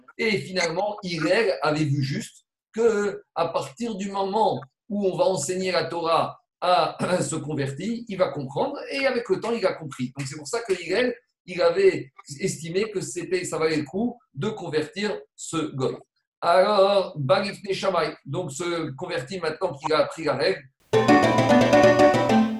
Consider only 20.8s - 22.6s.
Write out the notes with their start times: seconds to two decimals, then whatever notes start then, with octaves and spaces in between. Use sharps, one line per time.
20.93 A3 C4
21.08 D4 F#4
21.23 C4 E4
21.38 C4 E4
21.49 B3 D4
21.61 C4 E4
21.73 D4 F#4
21.83 D4 F#4
21.99 D4 F#4
22.14 C4 E4
22.29 A3 C4